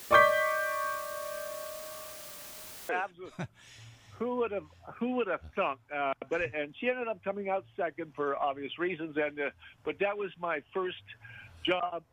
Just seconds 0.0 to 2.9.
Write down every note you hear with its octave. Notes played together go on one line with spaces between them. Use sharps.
D5 D#5 C#6 D6 G6 B6